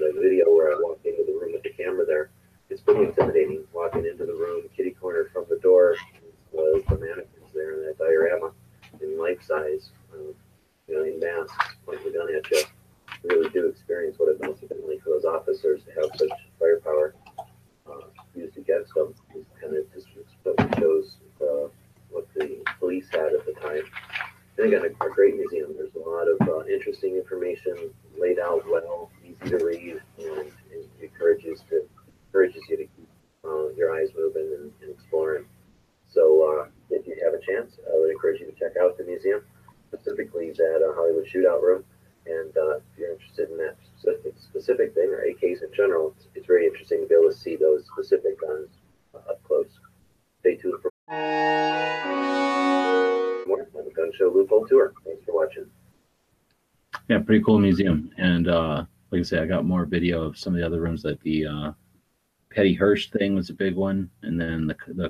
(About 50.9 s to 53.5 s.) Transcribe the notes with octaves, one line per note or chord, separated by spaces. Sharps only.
D#3 F#4 G#5 A#5
B4
B3 C#4 F#4
C#4
A#4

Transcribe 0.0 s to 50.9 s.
the video where I walked into the room with the camera there. It's pretty intimidating walking into the room, kitty corner from the door, was the mannequins there in that diorama in life size, um, you know, in masks pointing the gun at you. You really do experience what it must have been like for those officers to have such firepower uh, used against them. It kind of just shows uh, what the police had at the time. And again, a, a great museum. There's a lot of uh, interesting information laid out well, easy to read, and, and encourages to encourages you to keep uh, your eyes moving and, and exploring. So, uh, if you have a chance, I would encourage you to check out the museum, specifically that uh, Hollywood Shootout Room. And uh, if you're interested in that specific, specific thing, or AKs in general, it's, it's very interesting to be able to see those specific guns uh, up close. Stay tuned for